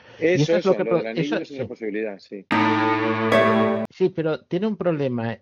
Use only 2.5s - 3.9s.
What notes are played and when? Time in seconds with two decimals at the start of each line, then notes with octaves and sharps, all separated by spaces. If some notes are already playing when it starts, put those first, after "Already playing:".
2.52 A2 D#4
3.32 G3 A3 C#5 E5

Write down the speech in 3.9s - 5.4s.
Sí, pero tiene un problema.